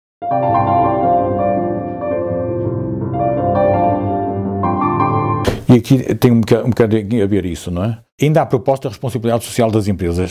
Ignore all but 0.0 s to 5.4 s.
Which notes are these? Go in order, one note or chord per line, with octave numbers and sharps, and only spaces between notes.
F5
C3 D5 G5
F5 A5
C2
G5 C6
C2 F5 A5
G3 D5 G5
F3 C5 F5
G2
F3 D5
F3
F2
F3
D5
F3 C5
F2
C2
C2
C2
C2
F5
F3 D5
G2 C5 F5
G2 D5 G5
F3 F5 A5
G2
G3
G2
G2
F2 G5 C6
D3 A5 D6
D3 G5 C6
F3